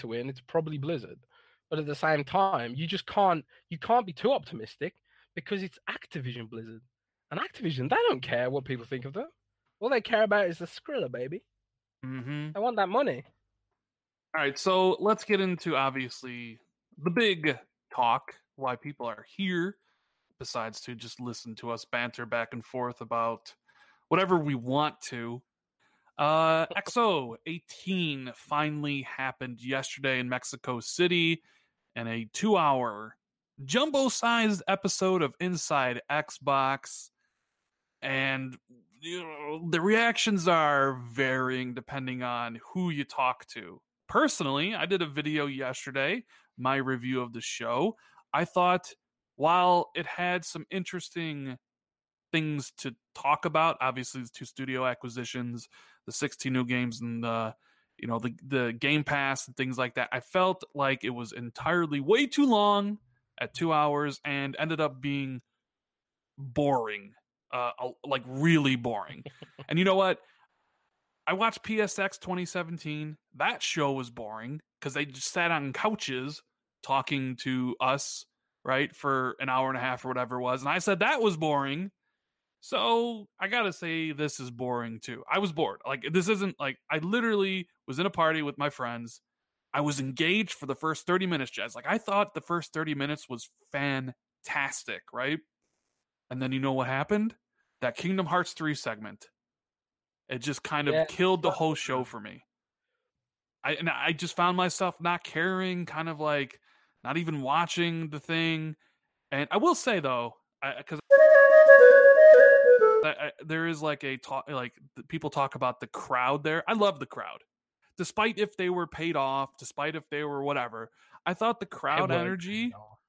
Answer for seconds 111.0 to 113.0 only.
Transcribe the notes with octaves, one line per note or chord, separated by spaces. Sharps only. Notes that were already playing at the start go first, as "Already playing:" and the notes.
C#5
D#5
D#5
C#5
D#5
C#5
B4
C#5
C#5
D#5
B4
C#5
B4
A4